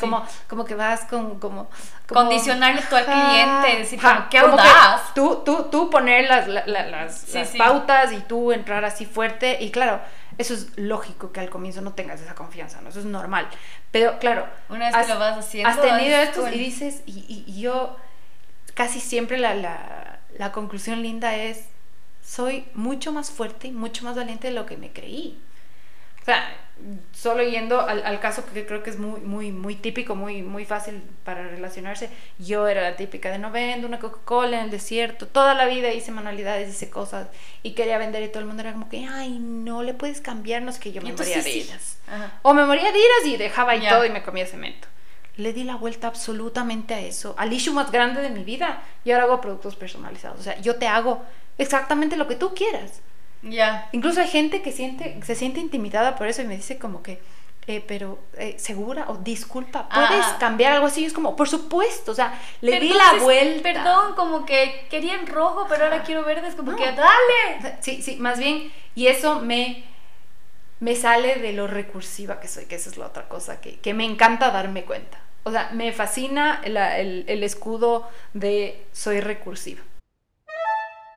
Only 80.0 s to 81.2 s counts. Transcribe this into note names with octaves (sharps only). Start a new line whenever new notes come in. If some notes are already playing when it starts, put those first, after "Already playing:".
D#5
E5
A5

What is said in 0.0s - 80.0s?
como como que vas con como, como- Condicionarle tú al cliente, decir ajá, como, qué como que audaz. Tú, tú, tú poner las, Sí, pautas y tú entrar así fuerte. Y claro, eso es lógico que al comienzo no tengas esa confianza, ¿no? Eso es normal. Pero claro, Una vez que lo vas haciendo, Has tenido es estos cool. y dices, y, y- y yo casi siempre la, la, la conclusión linda es, soy mucho más fuerte y mucho más valiente de lo que me creí. O sea, solo yendo al, al caso que creo que es muy, muy, muy típico, muy, muy fácil para relacionarse, yo era la típica de no vendo una Coca-Cola en el desierto, toda la vida hice manualidades, hice cosas y quería vender y todo el mundo era como que, ay, no le puedes cambiar, no sé qué, yo Y me entonces moría de iras. Ajá. O me moría de iras y dejaba Ya. todo y me comía cemento. Le di la vuelta absolutamente a eso, al issue más grande de mi vida. Y ahora hago productos personalizados. O sea, yo te hago exactamente lo que tú quieras. Ya. Incluso hay gente que siente, se siente intimidada por eso y me dice como que, eh, pero eh, segura o disculpa, ¿puedes Ah. cambiar algo así? Y es como, por supuesto, o sea, le Pero di entonces, la vuelta. Perdón, como que quería en rojo, pero ahora quiero verde. Es como No. que dale. Sí, sí, más bien, y eso me, me sale de lo recursiva que soy, que esa es la otra cosa que, que me encanta darme cuenta. O sea, me fascina la- el, el escudo de soy recursiva.